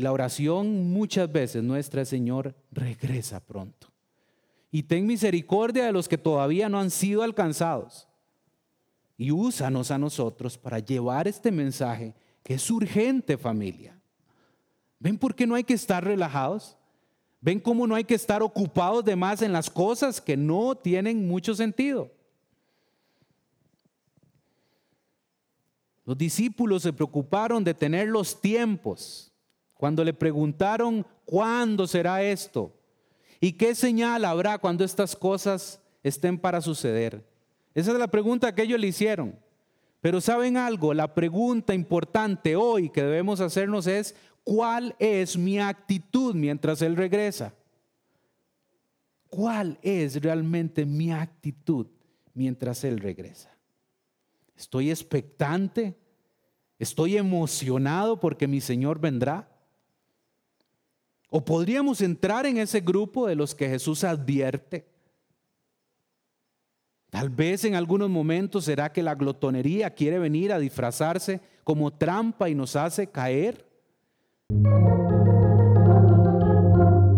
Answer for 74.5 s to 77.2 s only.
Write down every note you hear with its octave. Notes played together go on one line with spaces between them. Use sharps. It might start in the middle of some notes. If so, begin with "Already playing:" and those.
Already playing: G#2
C#5
F3
A#4
G#2 G#4
A#4
G#2 G#4
A#4
F3 G#4
F4
G4
F3 F4
G4
G2 G#4
G2 F4